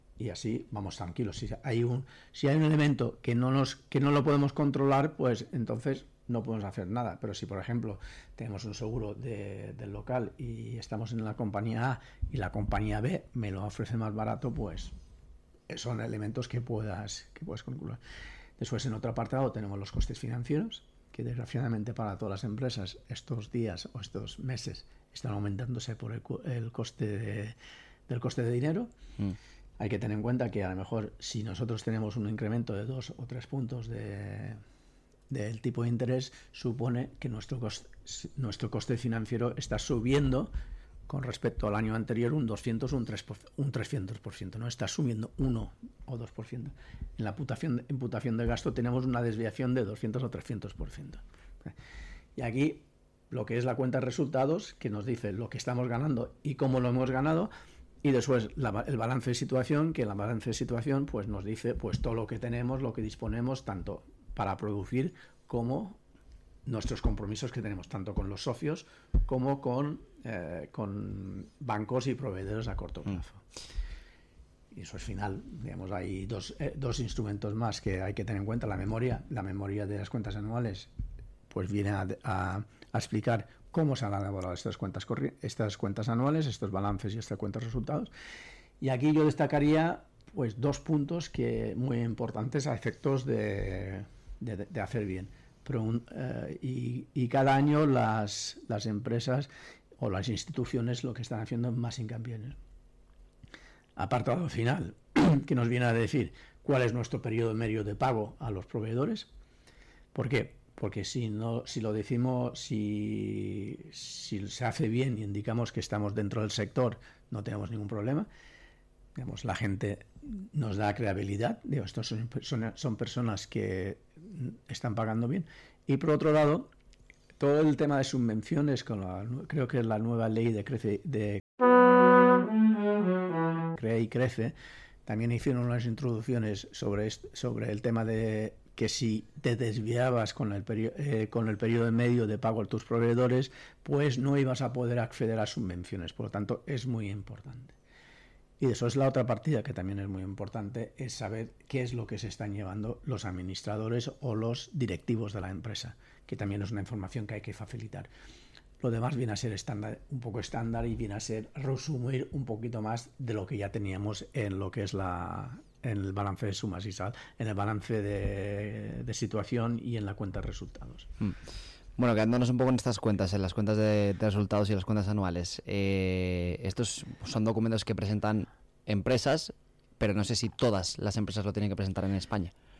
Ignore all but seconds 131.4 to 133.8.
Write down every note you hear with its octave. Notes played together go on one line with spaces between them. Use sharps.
F#3 B3
A3
G#3
F#3
E3